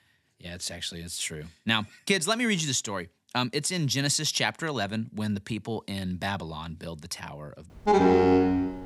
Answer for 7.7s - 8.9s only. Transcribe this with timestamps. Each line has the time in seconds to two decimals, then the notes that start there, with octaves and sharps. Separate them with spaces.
7.87 G#3
7.93 G3
7.99 F#2